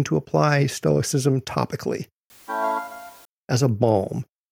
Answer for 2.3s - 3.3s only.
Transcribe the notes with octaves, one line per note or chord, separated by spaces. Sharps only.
A3 C#4 E4 G5
F5
F5
F5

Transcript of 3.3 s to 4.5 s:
as a balm,